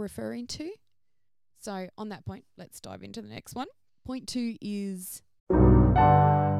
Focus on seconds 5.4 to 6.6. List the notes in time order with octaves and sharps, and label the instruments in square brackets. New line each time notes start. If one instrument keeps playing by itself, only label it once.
[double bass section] B1 G2 [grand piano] F#3 D#4
[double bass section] G2 D3 [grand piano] F#5 A5 C6